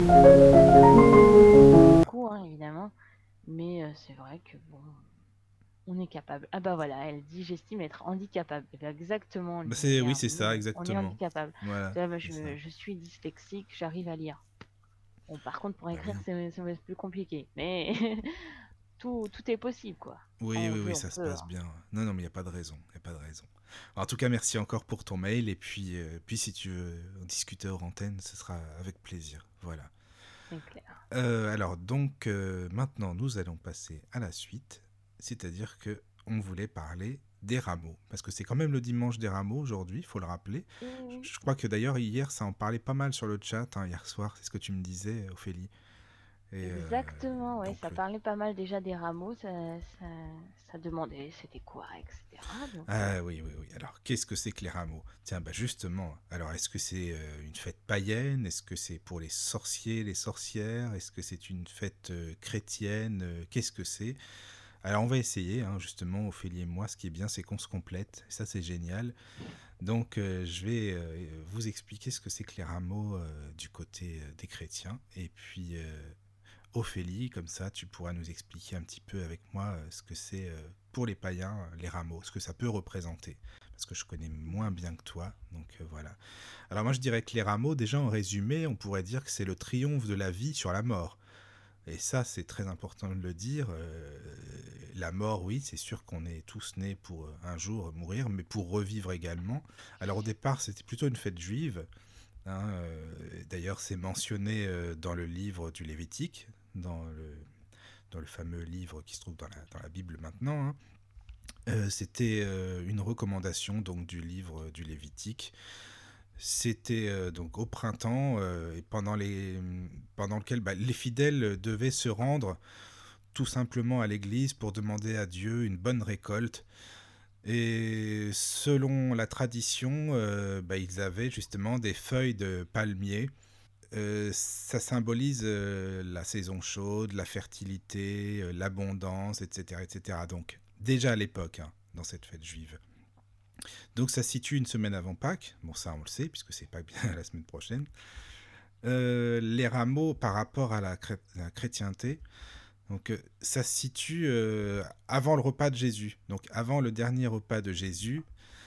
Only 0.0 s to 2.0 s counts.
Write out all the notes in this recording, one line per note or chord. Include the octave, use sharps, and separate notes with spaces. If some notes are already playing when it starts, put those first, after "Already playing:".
Already playing: F3
F5
C#3
C#5
C#3
C#5
F3 E5
F5
C#3
A#5
A#3 C6
G#3 C6
G#3
C#3
E3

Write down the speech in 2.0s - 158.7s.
coup, hein, évidemment. Mais euh, c'est vrai que bon, on est capable. Ah bah voilà, elle dit j'estime être handicapable. Eh exactement. Bah c'est, oui, c'est ça, exactement. On est handicapable. Voilà, je, suis dyslexique, j'arrive à lire. Bon, par contre, pour écrire, c'est, plus compliqué. Mais tout, tout est possible, quoi. Oui, oui, oui, ça se passe bien. Non, non, mais il n'y a pas de raison. Il a pas de raison. En tout cas, merci encore pour ton mail. Et puis, euh, puis si tu veux en discuter hors antenne, ce sera avec plaisir. Voilà. Euh, alors donc euh, maintenant nous allons passer à la suite, c'est-à-dire que on voulait parler des rameaux, parce que c'est quand même le dimanche des rameaux aujourd'hui, il faut le rappeler. Je, crois que d'ailleurs hier ça en parlait pas mal sur le chat, hein, hier soir, c'est ce que tu me disais Ophélie. Euh, Exactement, ouais, ça parlait pas mal déjà des rameaux, ça, ça, demandait c'était quoi, etc. ah oui, oui, oui. Alors, qu'est-ce que c'est que les rameaux? Tiens, bah justement, alors est-ce que c'est euh, une fête païenne? Est-ce que c'est pour les sorciers, les sorcières? Est-ce que c'est une fête euh, chrétienne? Qu'est-ce que c'est? Alors on va essayer, hein, justement, Ophélie et moi, ce qui est bien, c'est qu'on se complète, ça c'est génial. Donc je vais vous expliquer ce que c'est que les rameaux du côté des chrétiens, et puis Ophélie, comme ça tu pourras nous expliquer un petit peu avec moi euh, ce que c'est euh, pour les païens, les rameaux, ce que ça peut représenter. Parce que je connais moins bien que toi, donc euh, voilà. Alors moi je dirais que les rameaux, déjà en résumé, on pourrait dire que c'est le triomphe de la vie sur la mort. Et ça, c'est très important de le dire. la mort, oui, c'est sûr qu'on est tous nés pour un jour mourir, mais pour revivre également. Alors au départ, c'était plutôt une fête juive. Hein, d'ailleurs, c'est mentionné dans le livre du Lévitique, dans le, fameux livre qui se trouve dans la, Bible maintenant. Hein. Euh, c'était euh, une recommandation donc du livre du Lévitique. C'était euh, donc au printemps pendant lequel bah, les fidèles devaient se rendre tout simplement à l'église pour demander à Dieu une bonne récolte. Et selon la tradition, bah, ils avaient justement des feuilles de palmier euh, ça symbolise euh, la saison chaude, la fertilité, euh, l'abondance, etc., etc. Donc, déjà à l'époque, hein, dans cette fête juive. Donc, ça se situe une semaine avant Pâques. Bon, ça, on le sait, puisque c'est pas bien la semaine prochaine. les rameaux par rapport à la, la chrétienté, donc, ça se situe avant le repas de Jésus. Donc, avant le dernier repas de Jésus,